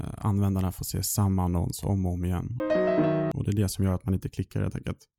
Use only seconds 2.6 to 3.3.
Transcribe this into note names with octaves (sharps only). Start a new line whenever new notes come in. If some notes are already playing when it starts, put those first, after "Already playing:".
Already playing: D#4 C5
F#3 D#5
E5
D#3
E5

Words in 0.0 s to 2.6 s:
användarna får se samma annons om och om igen.